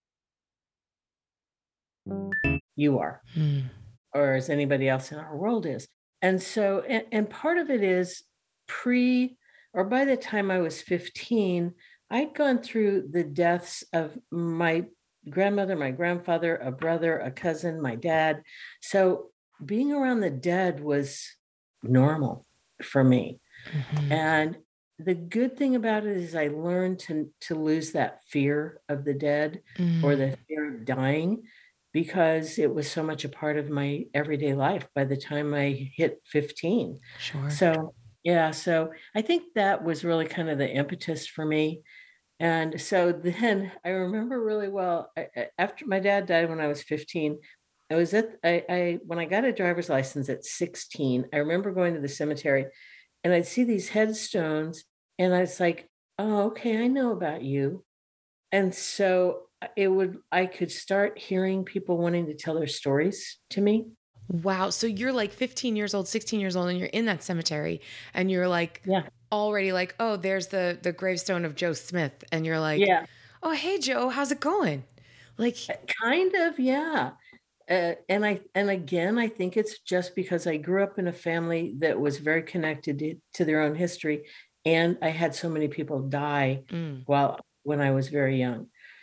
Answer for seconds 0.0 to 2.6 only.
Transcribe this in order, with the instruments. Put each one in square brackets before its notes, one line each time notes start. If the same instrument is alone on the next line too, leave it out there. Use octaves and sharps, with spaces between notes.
[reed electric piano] G2 F3 G3
[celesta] A6
[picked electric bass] D#2 C#3 [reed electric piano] E4 [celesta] E7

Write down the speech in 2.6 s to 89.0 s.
you are, mm. or as anybody else in our world is. And so, and, and part of it is pre or by the time I was 15, I'd gone through the deaths of my grandmother, my grandfather, a brother, a cousin, my dad. So being around the dead was normal for me. Mm-hmm. And the good thing about it is I learned to to lose that fear of the dead mm. or the fear of dying because it was so much a part of my everyday life by the time I hit 15. Sure. So yeah, so I think that was really kind of the impetus for me. And so then I remember really well after my dad died when I was 15, I was at I, I when I got a driver's license at 16, I remember going to the cemetery and I'd see these headstones and I was like, oh, okay, I know about you. And so uh, it would I could start hearing people wanting to tell their stories to me. Wow. So you're like 15 years old, 16 years old, and you're in that cemetery and you're like yeah. already like, oh, there's the the gravestone of Joe Smith. And you're like, Yeah. Oh, hey Joe, how's it going? Like uh, kind of, yeah. Uh, and I and again, I think it's just because I grew up in a family that was very connected to, to their own history, and I had so many people die mm. while when I was very young.